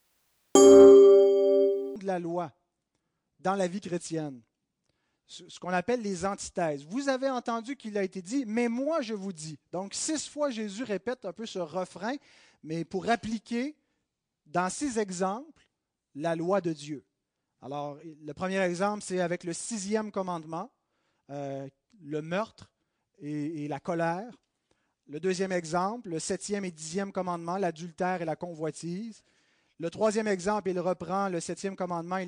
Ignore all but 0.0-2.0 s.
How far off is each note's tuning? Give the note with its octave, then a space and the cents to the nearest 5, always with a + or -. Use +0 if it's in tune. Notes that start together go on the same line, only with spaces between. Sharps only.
C#4 -20 G4 +20 D5 -15